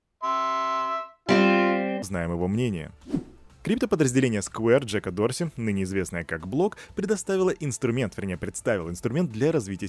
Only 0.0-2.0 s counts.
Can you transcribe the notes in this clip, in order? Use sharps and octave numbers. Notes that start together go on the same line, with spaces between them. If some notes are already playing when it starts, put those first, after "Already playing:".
E5 C6
G3 C4 F4 C5 F6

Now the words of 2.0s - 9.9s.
знаем его мнение. Криптоподразделение Square Джека Дорси, ныне известное как Блок, предоставило инструмент, вернее, представил инструмент для развития